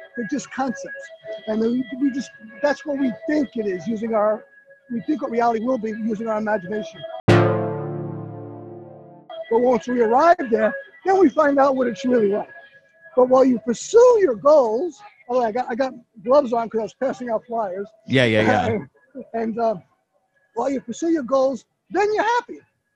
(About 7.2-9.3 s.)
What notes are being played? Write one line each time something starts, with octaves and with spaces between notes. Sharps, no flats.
A2 D3 F3